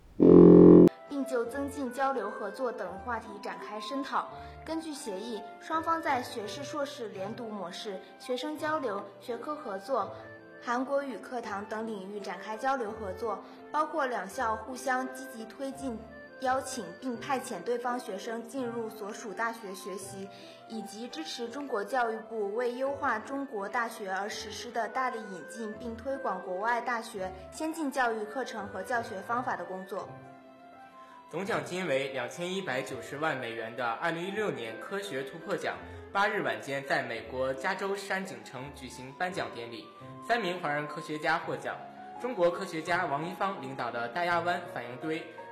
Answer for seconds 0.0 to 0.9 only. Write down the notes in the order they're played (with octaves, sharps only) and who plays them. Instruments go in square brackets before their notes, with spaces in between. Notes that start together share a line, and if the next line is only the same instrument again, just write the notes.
[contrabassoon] F1